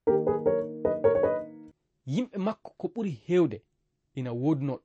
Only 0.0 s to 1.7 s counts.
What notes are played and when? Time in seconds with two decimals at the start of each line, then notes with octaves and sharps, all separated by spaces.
0.07 D#3 A#3 D#4 G4 A#4
0.27 G#4 B4
0.46 A#4 C#5
0.85 B4 D#5
1.04 A#4 C#5
1.15 C#5
1.23 B4 D#5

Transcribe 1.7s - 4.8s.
yimɓe makko ko ɓuri hewde ina wodno